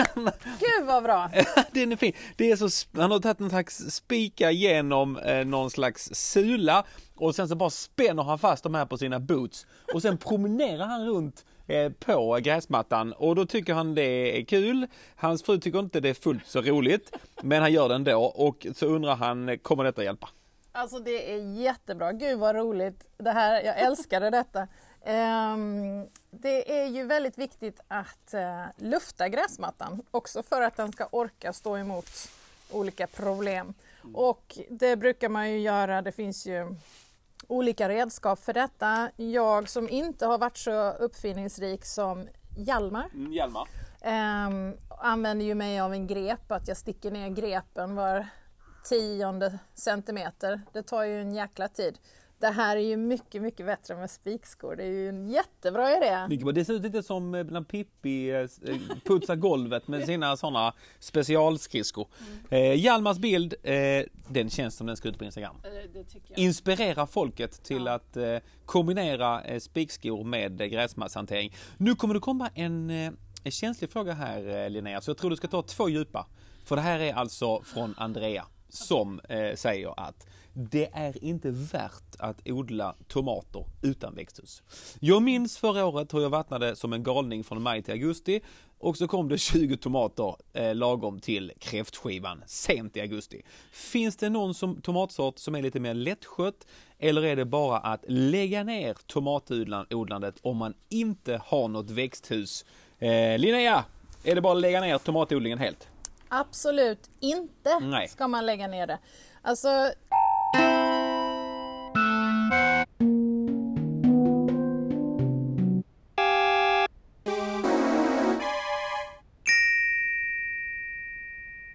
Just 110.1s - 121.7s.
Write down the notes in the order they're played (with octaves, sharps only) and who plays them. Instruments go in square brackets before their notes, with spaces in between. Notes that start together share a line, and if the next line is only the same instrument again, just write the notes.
[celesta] G5 A5 A#5
[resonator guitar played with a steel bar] C4 E4 [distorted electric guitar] B5
[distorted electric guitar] A3 [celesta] E6 F#6 E7
[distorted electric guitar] E2 [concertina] C5 F#5
[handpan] A#3
C#4
D#3
B3
F4
C5
D4
C3
F#3
[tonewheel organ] G4 F5 G#5 D6 E6
[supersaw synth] G#3 G4 D6
A#3 C4 C#4 D#4 E4 F#4
D5 G#5 B5 C6
[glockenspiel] A#6 D7 E7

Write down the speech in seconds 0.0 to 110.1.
Gud vad bra! Den är fin. Det är så, han har tagit en slags spika genom eh, någon slags sula och sen så bara spänner han fast de här på sina boots och sen promenerar han runt eh, på gräsmattan och då tycker han det är kul. Hans fru tycker inte det är fullt så roligt men han gör det ändå och så undrar han, kommer detta hjälpa? Alltså det är jättebra. Gud vad roligt. Det här, jag älskade detta. Ehm, det är ju väldigt viktigt att eh, lufta gräsmattan också för att den ska orka stå emot olika problem. Och det brukar man ju göra. Det finns ju olika redskap för detta. Jag som inte har varit så uppfinningsrik som Hjalmar Mm, Hjalmar? Ehm, använder ju mig av en grep, att jag sticker ner grepen var tionde centimeter. Det tar ju en jäkla tid. Det här är ju mycket, mycket bättre med spikskor. Det är ju en jättebra idé. Det ser ut lite som eh, när Pippi eh, eh, putsar golvet med sina sådana specialskridskor. Eh, Hjalmars bild, eh, den känns som den ska ut på Instagram. Inspirera folket till Ja. att eh, kombinera spikskor med eh, gräsmattshantering. Nu kommer det komma en, en känslig fråga här Linnea, så jag tror du ska ta två djupa. För det här är alltså från Andrea. som eh, säger att det är inte värt att odla tomater utan växthus. Jag minns förra året hur jag vattnade som en galning från maj till augusti och så kom det 20 tomater eh, lagom till kräftskivan sent i augusti. Finns det någon som, tomatsort som är lite mer lättskött eller är det bara att lägga ner tomatodlandet om man inte har något växthus? Eh, Linnea, är det bara att lägga ner tomatodlingen helt? Absolut inte Nej. ska man lägga ner det. Alltså,